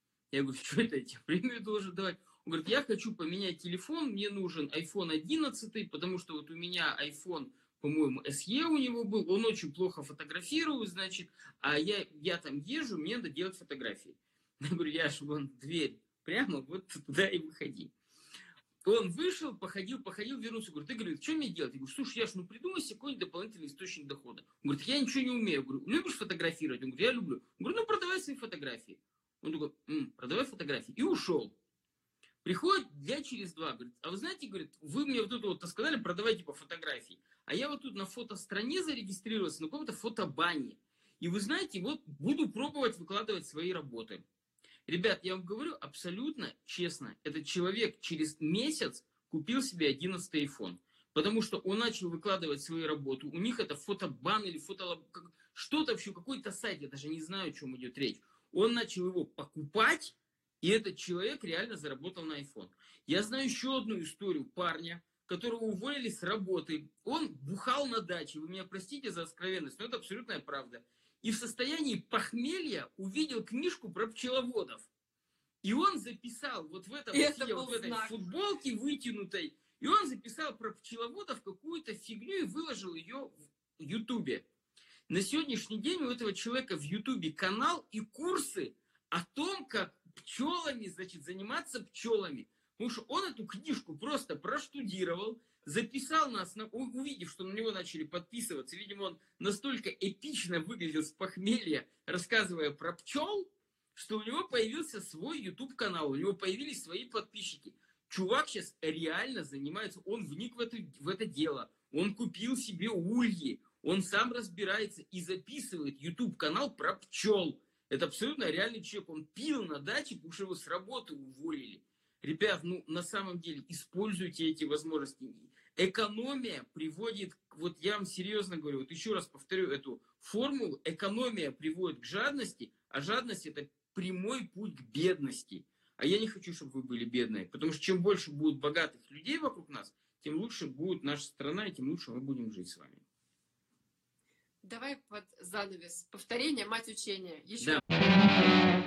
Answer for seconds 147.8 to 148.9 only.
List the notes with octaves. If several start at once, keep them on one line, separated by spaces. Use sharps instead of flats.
E2
F2 G3
F#2
G#2
G2
F#2 F#3
G2
F3